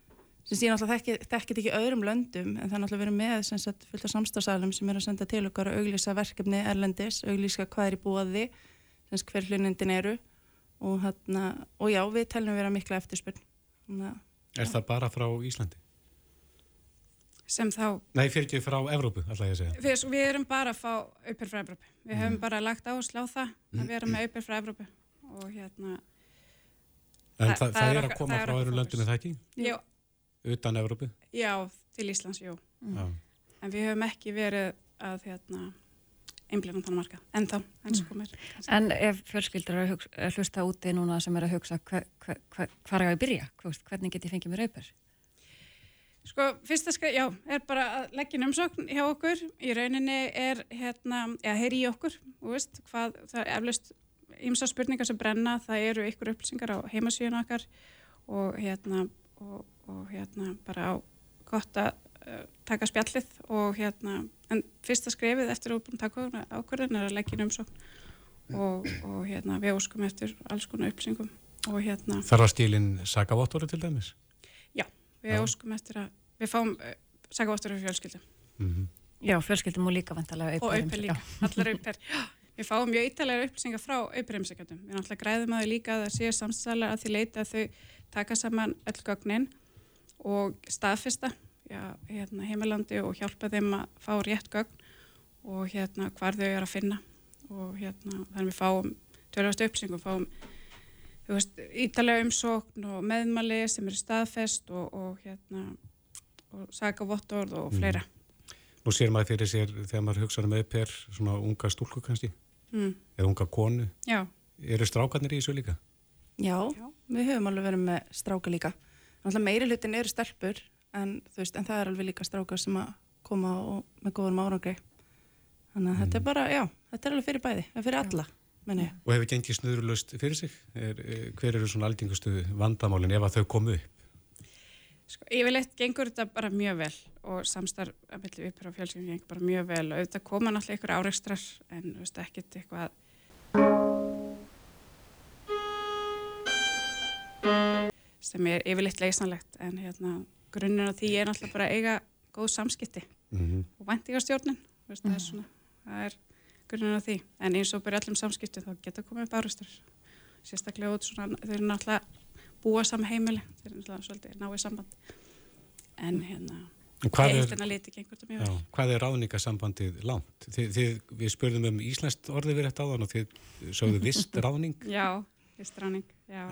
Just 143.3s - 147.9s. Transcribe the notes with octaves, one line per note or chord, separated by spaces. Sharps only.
G#3 C#4
G#4
G5
G#3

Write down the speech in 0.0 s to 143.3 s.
sem sé náttúrulega þekkið þekki ekki öðrum löndum, en það er náttúrulega verið með sem sagt fullt af samstagsalum sem er að senda til okkar að auglýsa verkefni erlendis, auglýsa hvað er í búaði, sem sagt hver hlunindin eru og, hérna, og já, við teljum vera mikla eftirspurn. Er það bara frá Íslandi? Sem þá Nei, fyrir ekki frá Evrópu, alltaf ég að segja. Við, við erum bara að fá auper frá Evrópu. Við höfum bara lagt áherslu á það að vera með auper frá Evrópu og hérna, En Það- það, það það er er að okkar- koma er frá löndum, er það ekki? já, Utan Evrópu? já, til Íslands, jú. Já. En við höfum ekki verið að hérna, einblina þannig marka, en þá, eins og komir. En ef fjölskyldur eru að hlusta úti núna sem er að hugsa hvar er ég að byrja? Hvað veist, Hvernig get ég fengið mér auper? Sko, fyrsta skræð, já, er bara að leggja umsókn hjá okkur. Í rauninni er, hérna, eða heyri í okkur, þú veist, hvað, það er eflaust ymsa spurningar sem brenna, það eru ykkur upplýsingar á heimasíðun okkar og hérna, og, og hérna, bara á gott að uh, taka spjallið og hérna, en fyrsta skrefið eftir að búin að taka ákvörðin er að leggja umsókn og, og hérna, við óskum eftir alls konar upplýsingum og hérna, Þarf að stílinn sakavottori til dæmis? Við Já. óskum eftir að við fáum uh, sagavottur af fjölskyldum Mm Já, fjölskyldum og líka vantarlega og auper. líka, allar auper við fáum mjög ítalega upplýsingar frá auperheimsækjandum við náttúrulega græðum að þau líka að það séu samstæðalega að því leita að þau taka saman öll gögnin og staðfesta já, hérna, heimilandi og hjálpa þeim að fá rétt gögn og hérna hvar þau eru að finna. Og hérna þannig við fáum tölvast uppsingum, fáum veist, ítalega umsókn og meðmali sem eru staðfest og, og hérna og sagavottorð og fleira Nú sér maður fyrir sér þegar maður hugsaður með per svona unga stúlku kannski mm. eða unga konu. Já, Eru strákarnir í þessu líka? Já, við höfum alveg verið með stráka líka. Náttúrulega meiri hlutin eru stelpur en, veist, en það er alveg líka stráka sem að koma og, með góðum árangri. Þannig að þetta er bara, já, þetta er alveg fyrir bæði, það er fyrir alla. Og hefur gengið snurulust fyrir sig? Er, er, hver eru svona aldingustu vandamálin ef að þau komu upp? sko, yfirleitt gengur þetta bara mjög vel og samstarf að milli uppur og fjölskyldum gengur bara mjög vel. Og auðvitað koma náttúrulega ykkur áreikstrar en veist, ekkert eitthvað